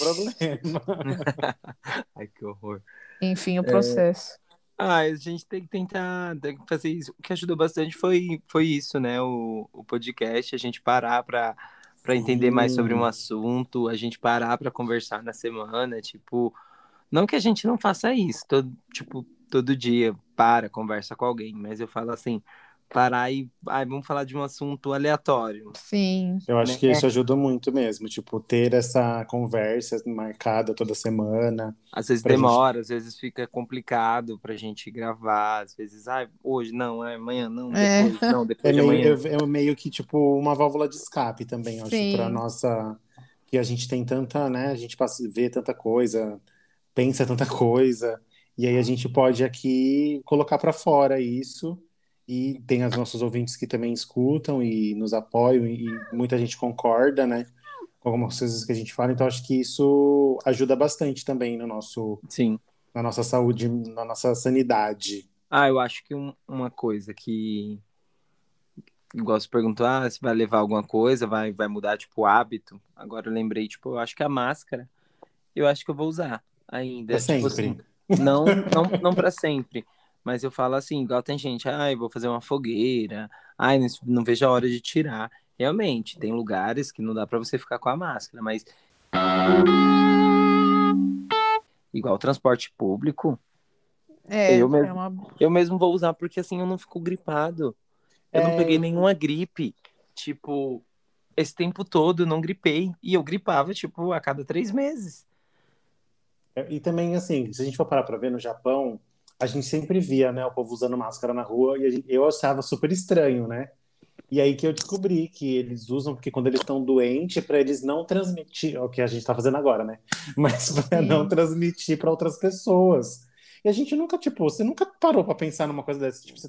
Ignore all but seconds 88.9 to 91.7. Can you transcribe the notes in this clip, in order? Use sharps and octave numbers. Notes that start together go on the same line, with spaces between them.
F#2 E5
G3 F4 F#4
G3 C#4 G#4
A4